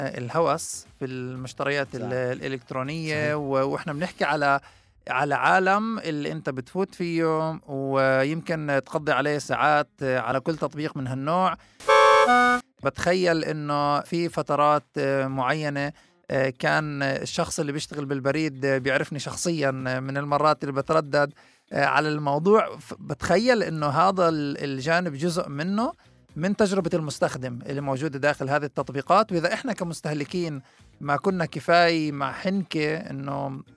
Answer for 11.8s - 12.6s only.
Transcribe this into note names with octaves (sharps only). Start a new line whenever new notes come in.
A4 C5 C#5 C#6 D6
B3 F#5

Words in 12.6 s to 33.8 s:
بتخيل إنه في فترات معينة كان الشخص اللي بيشتغل بالبريد بيعرفني شخصيا من المرات اللي بتردد على الموضوع. بتخيل إنه هذا ال- الجانب جزء منه. من تجربة المستخدم اللي موجودة داخل هذه التطبيقات وإذا إحنا كمستهلكين ما كنا كفاية مع حنكة إنه